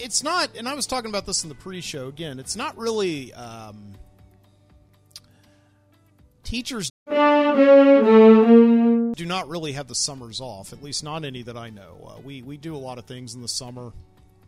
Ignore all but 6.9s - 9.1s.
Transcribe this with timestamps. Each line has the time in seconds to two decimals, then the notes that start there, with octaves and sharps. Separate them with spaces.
7.12 D4
7.57 C#4
8.02 A3
8.46 A#3